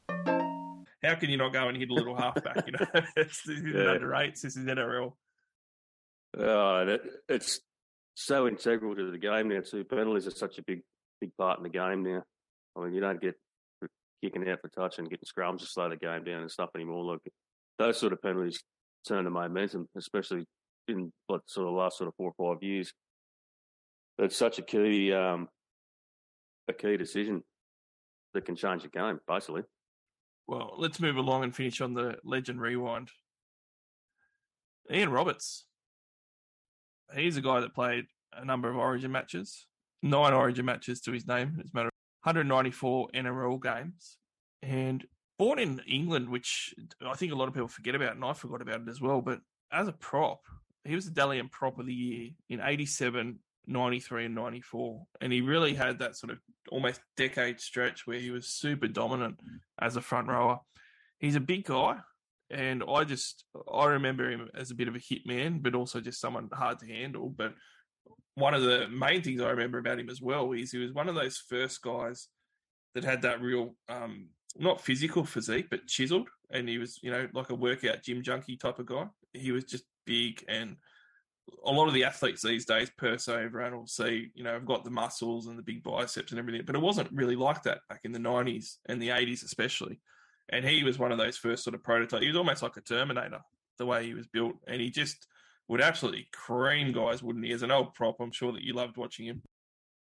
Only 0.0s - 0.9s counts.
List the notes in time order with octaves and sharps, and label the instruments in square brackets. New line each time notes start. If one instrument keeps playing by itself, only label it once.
[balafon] F3 [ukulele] D5
[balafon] C#4 D#5 E5 [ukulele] E4 C5 A5
[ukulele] A#5